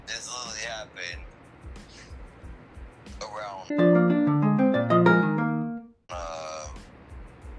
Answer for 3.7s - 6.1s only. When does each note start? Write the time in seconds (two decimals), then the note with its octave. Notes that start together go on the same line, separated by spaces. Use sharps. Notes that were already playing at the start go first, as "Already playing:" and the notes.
Already playing: D4
3.78 F3 D5
3.95 A#3
4.10 D4
4.27 D3
4.42 G#3
4.59 C4
4.74 A#2 D5
4.90 F3 D#5
5.06 G#3 A#4
5.22 D#3
5.38 A#3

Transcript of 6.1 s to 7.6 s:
uh,